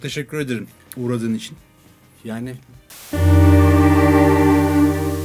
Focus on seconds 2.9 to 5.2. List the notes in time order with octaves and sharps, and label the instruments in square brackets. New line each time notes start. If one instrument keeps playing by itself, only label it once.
[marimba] F2 [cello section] D#3 G4 D5 [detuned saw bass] D4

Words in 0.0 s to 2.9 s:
teşekkür ederim uğradığın için. Yani